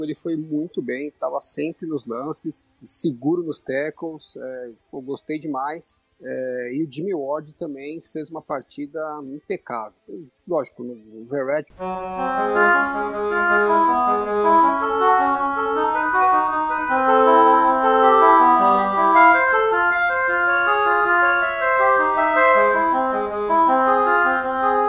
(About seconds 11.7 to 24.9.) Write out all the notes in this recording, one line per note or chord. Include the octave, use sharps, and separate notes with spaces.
F#3
F#3
C4
G#3
F4
C#4
G#3
G#3
F4
G#3
E4
B3
G#3
G#3
E4
C#4
A4
F#4
C#4
C#4
A4
D#4
B4
F#4
D#4
D#4
B4
C4
A4
E4
C4
C4
A4
G4
E4
B3
G3
G4
E4
F5
C5
A4
F4
F5
C5
F4
C#5
G#4
F4
F4
C#5
E5
C5
G4
D#4
E5
C5
G#3
E4
C4
G#3
G#3
E4
C4
G#4
F4
C4
C4
G#4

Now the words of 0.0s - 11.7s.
ele foi muito bem, estava sempre nos lances, seguro nos tackles. É, eu gostei demais. É, e o Jimmy Ward também fez uma partida impecável. E, lógico, o Verrett